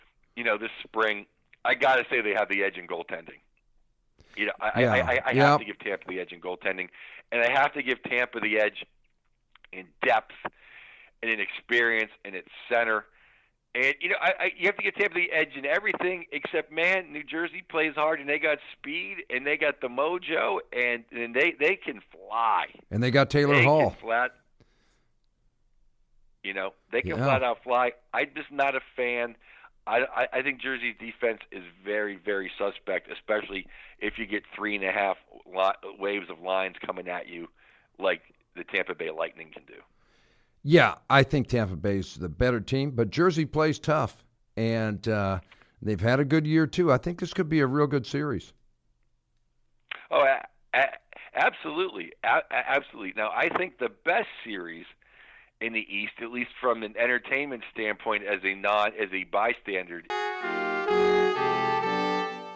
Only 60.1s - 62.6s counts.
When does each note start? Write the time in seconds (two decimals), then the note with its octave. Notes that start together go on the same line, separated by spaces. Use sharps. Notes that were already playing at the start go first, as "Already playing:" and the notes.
Already playing: F#4 G#4
60.40 F#3 A#3 D#4 F4 G4
60.87 F#3 A#3 D#4 F#4 G#4
61.34 C3 F3 G#3 G4 A4
61.81 F#3 B3 D4 G4 A4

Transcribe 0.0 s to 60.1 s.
you know, this spring. I got to say they have the edge in goaltending. You know, I, yeah. I, I, I have to give Tampa the edge in goaltending, and I have to give Tampa the edge in depth and in experience and at center. And you know, I, I, you have to get Tampa the edge in everything except man. New Jersey plays hard, and they got speed, and they got the mojo, and and they they can fly. And they got Taylor they Hall. Can flat. You know, they can Yeah. flat out fly. I'm just not a fan. I, I, I think Jersey's defense is very, very suspect, especially if you get three and a half li- waves of lines coming at you, like the Tampa Bay Lightning can do. Yeah, I think Tampa Bay's the better team, but Jersey plays tough, and uh, they've had a good year too. I think this could be a real good series. Oh, a- a- absolutely, a- absolutely. Now, I think the best series in the East, at least from an entertainment standpoint, as a non as a bystander,